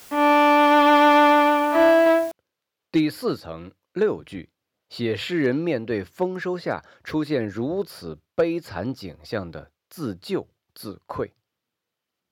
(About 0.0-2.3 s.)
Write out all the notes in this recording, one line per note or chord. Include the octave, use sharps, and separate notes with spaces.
D4
E4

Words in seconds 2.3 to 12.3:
第四层六句。写诗人面对丰收下出现如此悲惨景象的自救自愧。